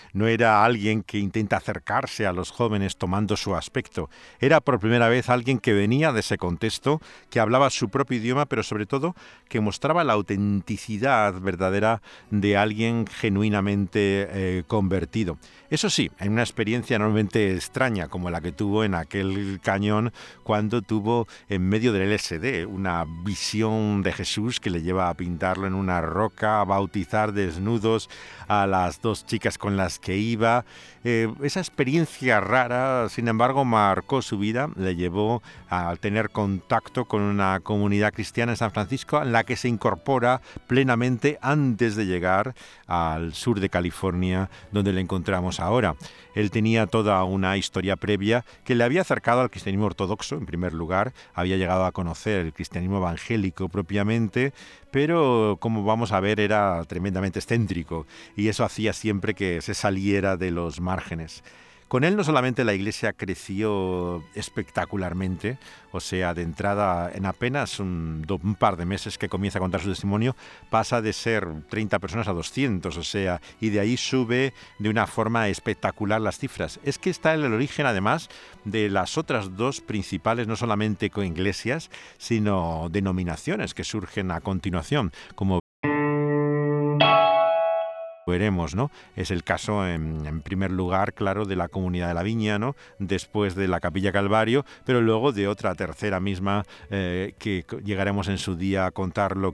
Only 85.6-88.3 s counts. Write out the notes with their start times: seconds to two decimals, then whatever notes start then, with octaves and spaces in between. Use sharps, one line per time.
85.84 D3
87.01 E5 F#5 G#5 C#6 E6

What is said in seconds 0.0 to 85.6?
no era alguien que intenta acercarse a los jóvenes tomando su aspecto, era por primera vez alguien que venía de ese contexto, que hablaba su propio idioma, pero sobre todo que mostraba la autenticidad verdadera de alguien genuinamente eh, convertido. Eso sí, en una experiencia enormemente extraña como la que tuvo en aquel cañón cuando tuvo en medio del LSD, una visión de Jesús que le lleva a pintarlo en una roca, a bautizar desnudos a las dos chicas con las que iba. Eh, esa experiencia rara, sin embargo, marcó su vida, le llevó a tener contacto con una comunidad cristiana en San Francisco en la que se incorpora plenamente antes de llegar al sur de California, donde le encontramos ahora. Él tenía toda una historia previa que le había acercado al cristianismo ortodoxo, en primer lugar, había llegado a conocer el cristianismo evangélico propiamente, pero como vamos a ver era tremendamente excéntrico y eso hacía siempre que se saliera de los márgenes. Con él no solamente la iglesia creció espectacularmente, o sea, de entrada en apenas un, par de meses que comienza a contar su testimonio, pasa de ser 30 personas a 200, o sea, y de ahí sube de una forma espectacular las cifras. Es que está en el origen además de las otras dos principales, no solamente coiglesias, sino denominaciones que surgen a continuación, como